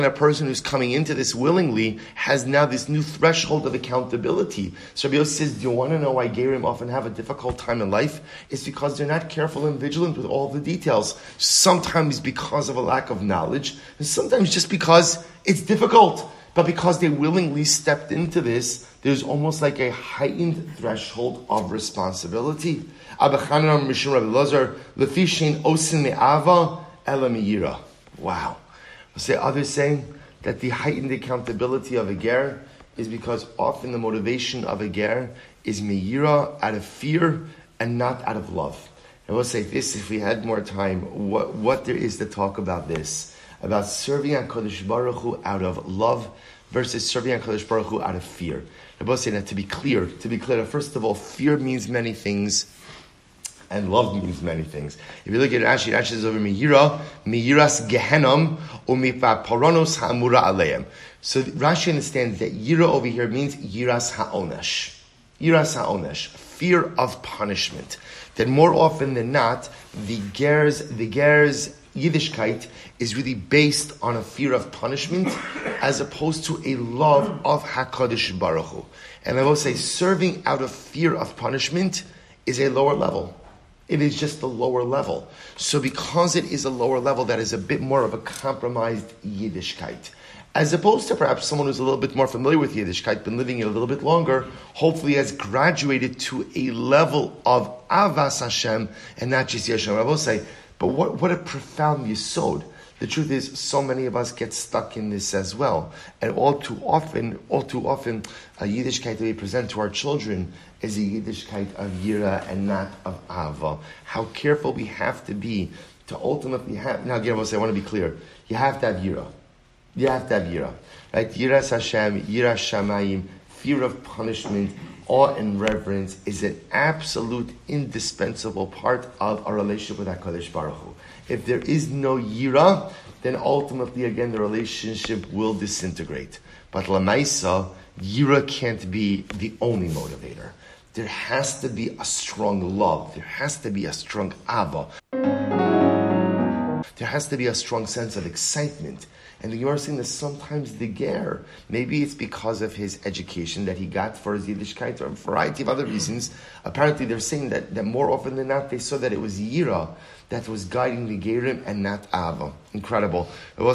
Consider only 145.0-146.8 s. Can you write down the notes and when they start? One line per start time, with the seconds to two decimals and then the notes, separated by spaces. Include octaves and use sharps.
145.13 C4
145.24 G#2 C#4
145.51 F#3 G#4
145.59 F#4
145.66 E4
145.73 D#4
145.81 G#2 C#4
146.10 F#3 D#4
146.38 E2
146.67 D#3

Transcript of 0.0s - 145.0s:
a person who's coming into this willingly has now this new threshold of accountability. So Rabbi says, do you want to know why Gerim often have a difficult time in life? It's because they're not careful and vigilant with all the details. Sometimes because of a lack of knowledge, and sometimes just because it's difficult. But because they willingly stepped into this, there's almost like a heightened threshold of responsibility. Wow. Say others saying that the heightened accountability of a ger is because often the motivation of a ger is meira out of fear and not out of love. And we'll say this if we had more time, what, what there is to talk about this, about serving HaKadosh Baruch Hu out of love versus serving HaKadosh Baruch Hu out of fear. I will say that to be clear, to be clear, first of all, fear means many things and love means many things. If you look at Rashi, Rashi says over Mihira, Mihiras Gehenom, Umipa Paronos Ha'amura Aleim. So Rashi understands that Yira over here means Yiras Ha'onesh. Yiras Ha'onesh, fear of punishment. That more often than not, the Ger's, the Ger's Yiddishkeit is really based on a fear of punishment as opposed to a love of HaKadosh Baruch Hu. And I will say, serving out of fear of punishment is a lower level. It is just the lower level. So because it is a lower level, that is a bit more of a compromised Yiddishkeit. As opposed to perhaps someone who's a little bit more familiar with Yiddishkeit, been living it a little bit longer, hopefully has graduated to a level of Avas Hashem and not just Yeshem. I will say, but what, what a profound yisod. The truth is, so many of us get stuck in this as well. And all too often, all too often, a Yiddishkeit that we present to our children is a Yiddishkeit of Yira and not of Ava. How careful we have to be to ultimately have, now again, I want to be clear. You have to have Yira. You have to have Yira. Right? Yira Hashem, Yira Shamayim, fear of punishment, awe and reverence is an absolute indispensable part of our relationship with HaKadosh Baruch Hu. If there is no yira, then ultimately, again, the relationship will disintegrate. But lamaisa, yira can't be the only motivator. There has to be a strong love. There has to be a strong ava.